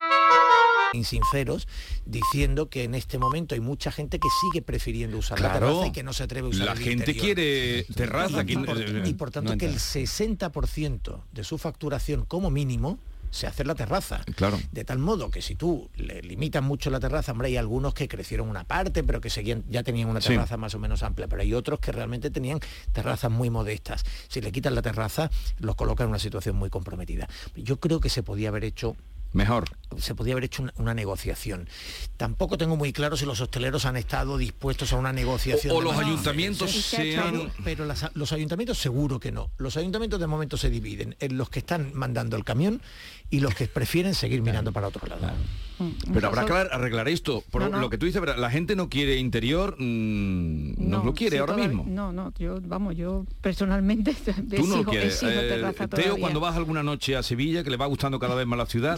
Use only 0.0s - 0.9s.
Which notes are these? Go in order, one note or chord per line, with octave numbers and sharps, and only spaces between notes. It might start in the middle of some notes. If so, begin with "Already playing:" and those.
Already playing: E4
C#5
B4
A#4
G4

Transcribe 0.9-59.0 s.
insinceros diciendo que en este momento hay mucha gente que sigue prefiriendo usar la Claro. terraza y que no se atreve a usar La el gente interior. quiere terraza. y, que- por, y por tanto no que el entra. 60% de su facturación como mínimo se hace en la terraza. Claro. De tal modo que si tú le limitas mucho la terraza, hombre, hay algunos que crecieron una parte, pero que seguían, ya tenían una Sí. terraza más o menos amplia, pero hay otros que realmente tenían terrazas muy modestas. Si le quitan la terraza, los colocan en una situación muy comprometida. Yo creo que se podía haber hecho Mejor. se podía haber hecho una, una negociación. Tampoco tengo muy claro si los hosteleros han estado dispuestos a una negociación. O- o los ayuntamientos diferente. se han- Pero, pero las- los ayuntamientos seguro que no. Los ayuntamientos de momento se dividen en los que están mandando el camión y los que prefieren seguir mirando para otro lado. Pero habrá que arreglar esto. Por No, no. lo que tú dices, la gente no quiere interior, mm, no, lo quiere sí, ahora todavía- mismo. No, no, yo, vamos, yo personalmente Tú no lo exijo- quieres. exijo Eh, Teo, todavía. cuando vas alguna noche a Sevilla, que le va gustando cada vez más la ciudad,